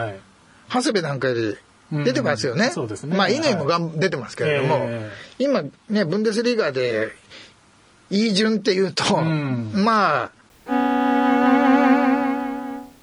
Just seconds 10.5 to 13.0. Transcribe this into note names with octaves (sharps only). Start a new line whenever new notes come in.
B3 C#4